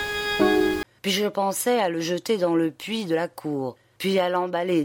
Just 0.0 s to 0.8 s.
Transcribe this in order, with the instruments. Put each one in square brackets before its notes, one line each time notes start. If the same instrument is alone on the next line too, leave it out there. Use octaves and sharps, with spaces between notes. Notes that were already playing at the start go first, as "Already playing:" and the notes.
Already playing: [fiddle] G#4
[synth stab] G#3 D#4 F#4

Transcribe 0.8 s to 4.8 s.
Puis je pensais à le jeter dans le puits de la cour, puis à l'emballer